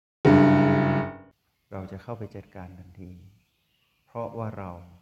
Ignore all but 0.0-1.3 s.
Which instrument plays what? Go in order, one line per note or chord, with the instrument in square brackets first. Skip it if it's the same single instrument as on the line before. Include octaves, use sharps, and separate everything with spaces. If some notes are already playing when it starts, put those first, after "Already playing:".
[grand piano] F#1 G2